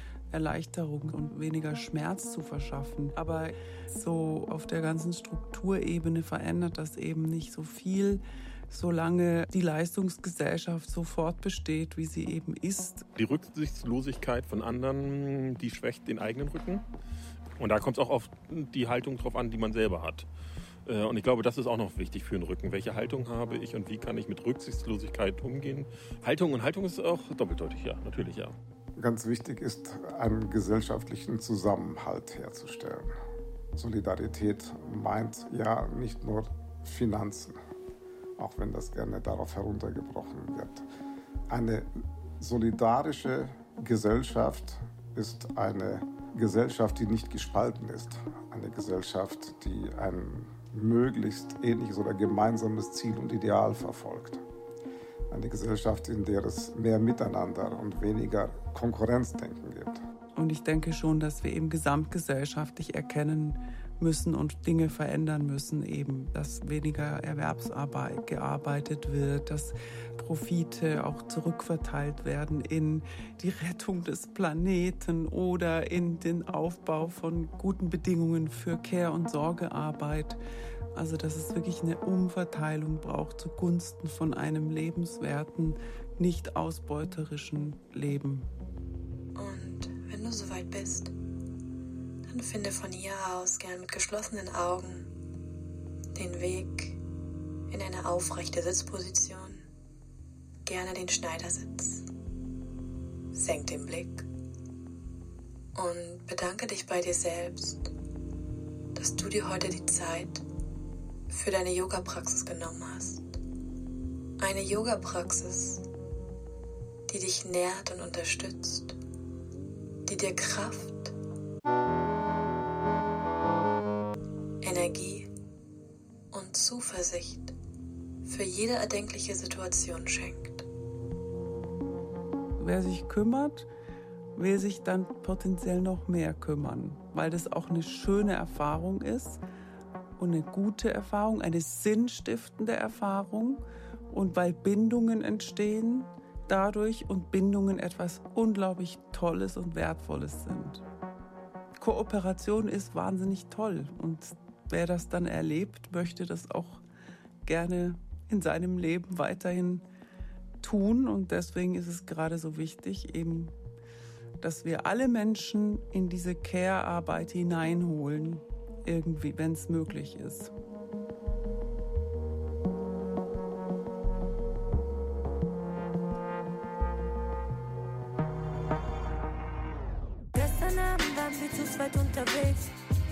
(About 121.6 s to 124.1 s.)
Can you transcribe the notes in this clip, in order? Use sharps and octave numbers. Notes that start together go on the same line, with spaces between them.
B2 D4
E2
G#3
E2
B2
E2
G#3
E2
E3
G#2
G#3
G#2